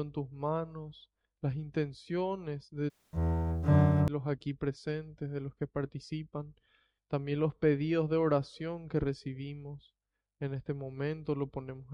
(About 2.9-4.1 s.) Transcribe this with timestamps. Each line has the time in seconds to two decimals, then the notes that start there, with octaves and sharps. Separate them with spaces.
3.14 E2
3.64 F#2 D3